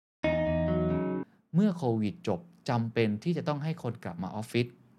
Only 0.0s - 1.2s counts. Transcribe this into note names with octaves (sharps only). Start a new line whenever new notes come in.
E2 D#4
E2
F#3
C#3